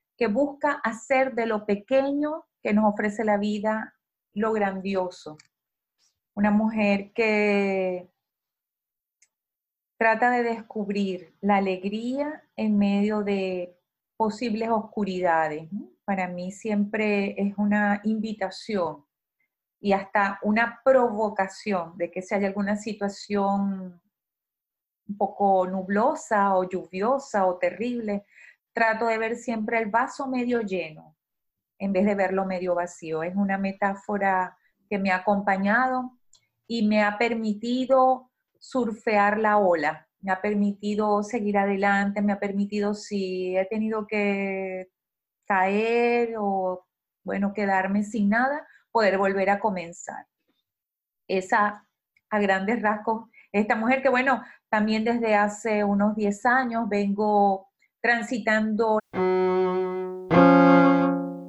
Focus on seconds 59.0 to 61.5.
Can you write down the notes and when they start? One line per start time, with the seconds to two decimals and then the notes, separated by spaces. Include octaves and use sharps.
59.13 F#3
60.30 F3 C#4